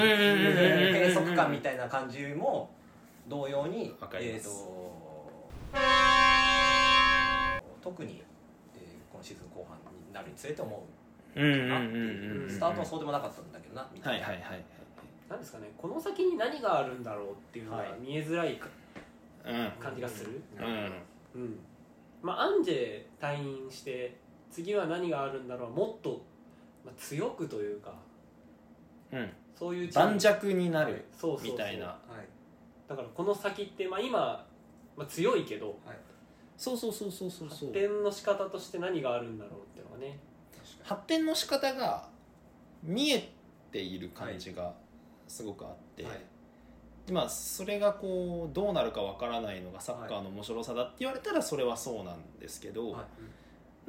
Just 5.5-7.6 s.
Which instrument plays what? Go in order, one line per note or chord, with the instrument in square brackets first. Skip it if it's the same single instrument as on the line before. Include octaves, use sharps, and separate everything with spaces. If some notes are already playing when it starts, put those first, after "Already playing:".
[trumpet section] C4 C#5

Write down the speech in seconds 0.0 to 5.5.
閉塞感みたいな感じも同様にえー、と